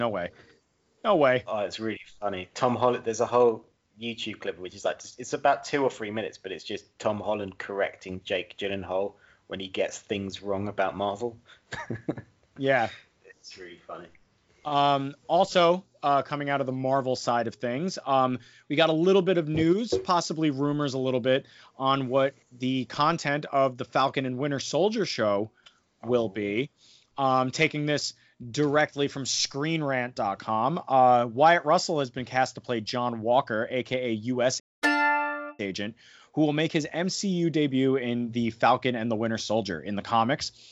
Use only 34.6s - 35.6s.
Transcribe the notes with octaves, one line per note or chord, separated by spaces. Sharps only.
D4 F5 A5